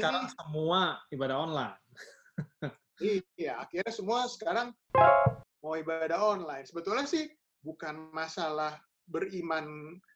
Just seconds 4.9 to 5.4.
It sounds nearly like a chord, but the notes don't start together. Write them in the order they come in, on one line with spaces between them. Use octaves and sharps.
C5 G#5 E5 F5 C#5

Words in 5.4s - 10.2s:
mau ibadah online. Sebetulnya sih bukan masalah beriman,